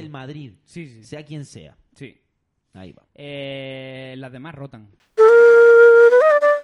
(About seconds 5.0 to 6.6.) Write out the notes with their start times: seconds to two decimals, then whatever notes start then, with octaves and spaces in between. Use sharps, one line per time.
5.18 A4
5.29 A#4
6.11 B4
6.21 D#5
6.31 D5
6.41 D5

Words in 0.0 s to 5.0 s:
del Madrid. Sí, sí. Sea quien sea. Sí. Ahí va. Eh, las demás rotan.